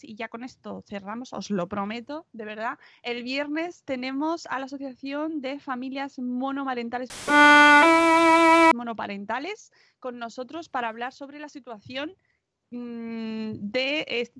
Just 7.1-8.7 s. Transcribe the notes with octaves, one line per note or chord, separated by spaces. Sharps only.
D4
E4